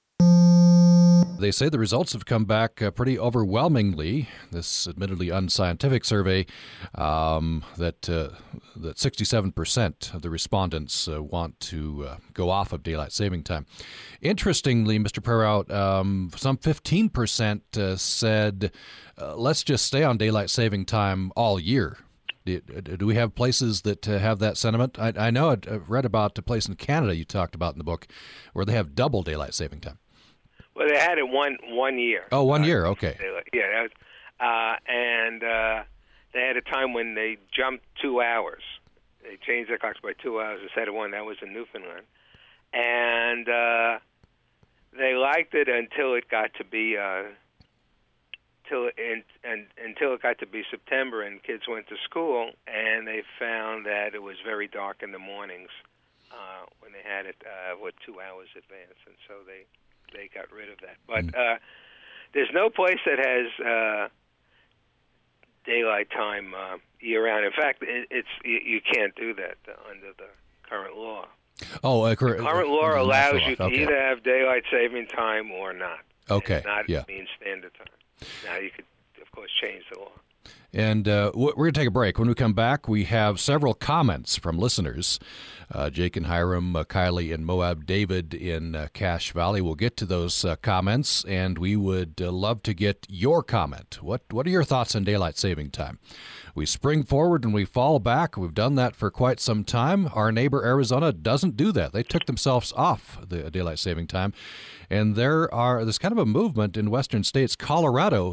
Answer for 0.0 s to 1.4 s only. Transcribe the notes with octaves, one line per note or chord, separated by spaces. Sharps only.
F3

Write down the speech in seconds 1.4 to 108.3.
they say the results have come back uh, pretty overwhelmingly. This admittedly unscientific survey um, that uh, that 67% of the respondents uh, want to go off of daylight saving time. Interestingly, Mr. Prerau, um, some 15% uh, said, "Let's just stay on daylight saving time all year." Do, we have places that have that sentiment? I, I know I read about a place in Canada you talked about in the book where they have double daylight saving time. Well, they had it one one year. Oh, one uh, year. Okay. Yeah, that was, uh, and uh, they had a time when they jumped two hours. They changed their clocks by two hours instead of one. That was in Newfoundland, and uh, they liked it until it got to be uh, till and, and until it got to be September and kids went to school, and they found that it was very dark in the mornings uh, when they had it uh, what two hours advance, and so they they got rid of that. But mm. uh, there's no place that has uh, daylight time uh, year round. In fact, it, it's you, you can't do that uh, under the current law. Oh, uh, cor- current law allows you to okay. either have daylight saving time or not. Okay, not yeah. mean standard time. Now you could, of course, change the law. And uh, we're going to take a break. When we come back, we have several comments from listeners. Uh, Jake and Hyrum, uh, Kylie and Moab, David in uh, Cache Valley. We'll get to those uh, comments, and we would uh, love to get your comment. What What are your thoughts on daylight saving time? We spring forward and we fall back. We've done that for quite some time. Our neighbor Arizona doesn't do that. They took themselves off the daylight saving time. And there are there's kind of a movement in western states. Colorado